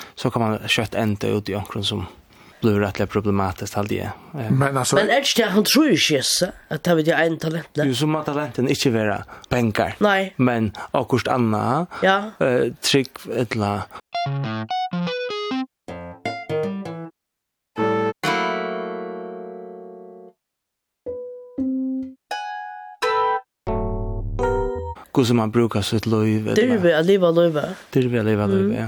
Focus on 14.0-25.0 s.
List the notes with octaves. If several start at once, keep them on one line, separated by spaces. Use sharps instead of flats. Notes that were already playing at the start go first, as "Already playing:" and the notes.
F5
C#3
A2
F#5
F3
B4
G#4
C4
F2
F5
D#3
G3
E3
A2 G3 A4
F#3 A3 A#3 E4
B4
C4
F#5 G#5
A4 B4 G5 E6
D1 G2 F#3 A3
B3 G4 A#4 B4 A#5
E2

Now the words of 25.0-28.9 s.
hur som man brukar sitt liv. Det är väl leva leva. Det är väl leva leva.